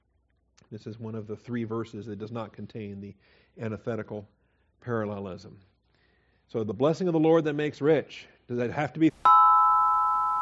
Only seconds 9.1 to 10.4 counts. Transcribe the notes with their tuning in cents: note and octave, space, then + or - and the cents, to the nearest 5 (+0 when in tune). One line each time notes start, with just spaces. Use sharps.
G#5 +25 B5 +40 E6 -5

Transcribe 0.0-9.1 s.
This is one of the three verses that does not contain the antithetical parallelism. So the blessing of the Lord that makes rich, does that have to be